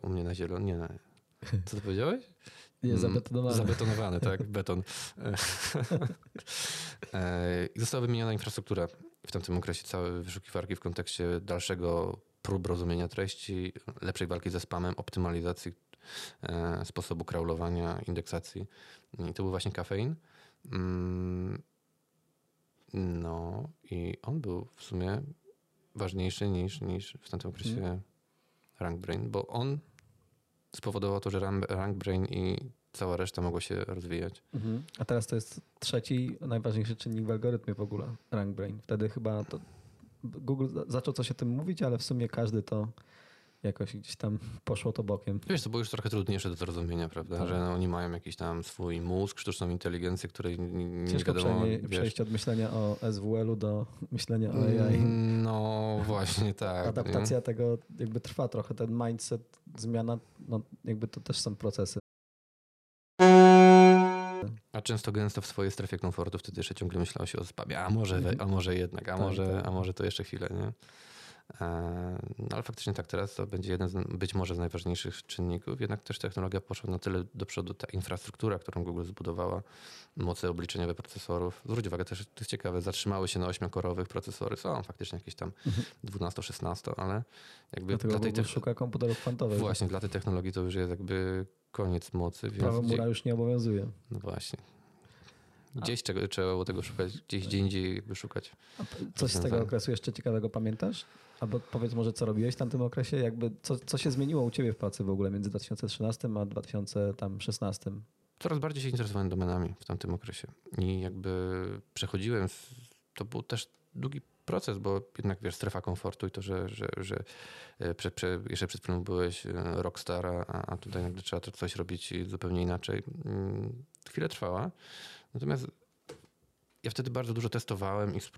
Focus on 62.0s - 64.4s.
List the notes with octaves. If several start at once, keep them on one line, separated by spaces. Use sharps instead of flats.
F#3